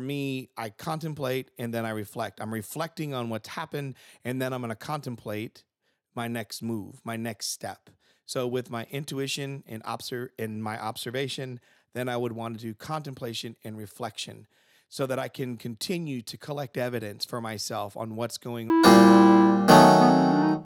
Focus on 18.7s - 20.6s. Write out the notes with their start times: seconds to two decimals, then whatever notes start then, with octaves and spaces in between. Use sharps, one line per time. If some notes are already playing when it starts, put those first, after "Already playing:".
Already playing: E4
18.84 A#2 G3 C4 F4
19.68 D#3 F#3 A3 B3 C#4
20.00 B3
20.10 C4
20.32 D4
20.43 D#4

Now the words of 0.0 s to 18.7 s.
me, I contemplate and then I reflect. I'm reflecting on what's happened and then I'm going to contemplate my next move, my next step. So with my intuition and observe and my observation, then I would want to do contemplation and reflection so that I can continue to collect evidence for myself on what's going